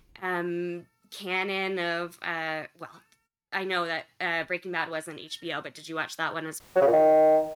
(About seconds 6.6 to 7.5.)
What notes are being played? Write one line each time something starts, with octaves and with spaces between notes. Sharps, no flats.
F#3
C#3
A#2
D#3